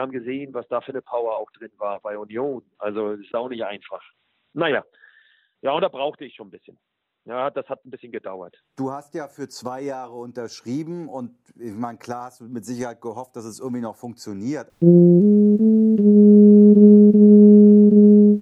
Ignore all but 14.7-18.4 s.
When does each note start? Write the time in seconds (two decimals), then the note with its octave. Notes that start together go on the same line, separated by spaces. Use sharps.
14.82 F3
15.21 G#3
15.59 A3
15.98 G#3
16.75 G#3
17.14 G#3
17.92 G#3